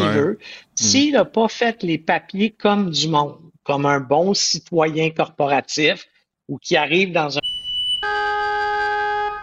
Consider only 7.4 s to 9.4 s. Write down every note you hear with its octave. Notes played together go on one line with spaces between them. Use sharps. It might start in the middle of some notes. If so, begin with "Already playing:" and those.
F#7
G#4 G6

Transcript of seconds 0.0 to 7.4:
veut, s'il n'a pas fait les papiers comme du monde, comme un bon citoyen corporatif ou qui arrive dans